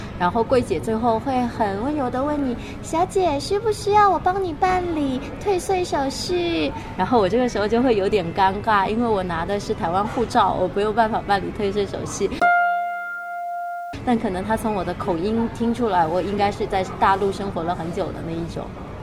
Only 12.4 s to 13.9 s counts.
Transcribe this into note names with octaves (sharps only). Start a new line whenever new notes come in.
F5